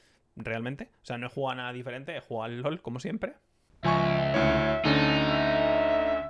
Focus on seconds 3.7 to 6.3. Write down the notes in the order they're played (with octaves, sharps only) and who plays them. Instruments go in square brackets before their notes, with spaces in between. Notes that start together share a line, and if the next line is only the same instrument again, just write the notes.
[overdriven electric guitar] C#2 [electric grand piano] F3 G#5 C#6 [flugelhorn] E5
[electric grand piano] D2 E4 C#5
[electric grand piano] D2 D3 C#4 [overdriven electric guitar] D#4 [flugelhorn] A4
[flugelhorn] E5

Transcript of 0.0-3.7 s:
realmente. O sea, no he jugado nada diferente, he jugado al LOL como siempre.